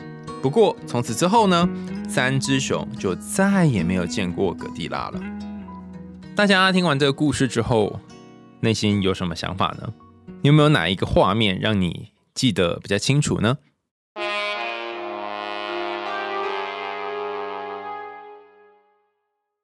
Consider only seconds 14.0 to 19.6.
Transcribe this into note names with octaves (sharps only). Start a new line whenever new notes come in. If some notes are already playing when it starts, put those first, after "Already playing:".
G#3 F4
A#2
G#2
F4
G4
G2 G#4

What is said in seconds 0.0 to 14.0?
不过从此之后呢，三只熊就再也没有见过葛蒂拉了。大家听完这个故事之后，内心有什么想法呢？有没有哪一个画面让你记得比较清楚呢？